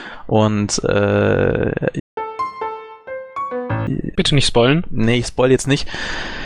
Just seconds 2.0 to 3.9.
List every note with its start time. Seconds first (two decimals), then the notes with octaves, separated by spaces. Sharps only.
2.17 A4
2.39 C6
2.61 A4
3.07 C5
3.36 C#6
3.51 B3
3.70 A1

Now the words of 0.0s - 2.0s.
Und äh,